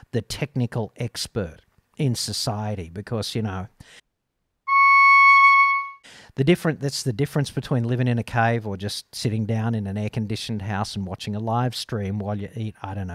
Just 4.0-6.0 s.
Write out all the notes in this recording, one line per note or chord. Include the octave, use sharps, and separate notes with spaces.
C#6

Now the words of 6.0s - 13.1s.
the different that's the difference between living in a cave or just sitting down in an air conditioned house and watching a live stream while you eat I don't know